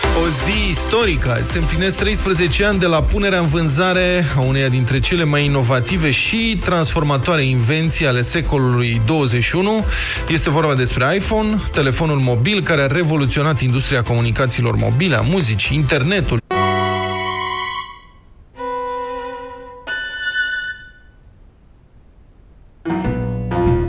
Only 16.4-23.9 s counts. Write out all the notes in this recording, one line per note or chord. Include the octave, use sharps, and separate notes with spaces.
G2 F#4 E5 B5 C#6
C6
C4 B4
F#6 A6
B1 E3
A#1 F#3 B3
F2 F4
D#1 A#2